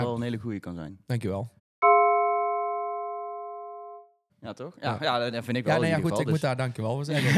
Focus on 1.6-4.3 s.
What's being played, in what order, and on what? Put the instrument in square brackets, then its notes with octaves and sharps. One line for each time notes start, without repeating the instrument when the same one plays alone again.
[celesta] G#4 F5 C6 E6 C#7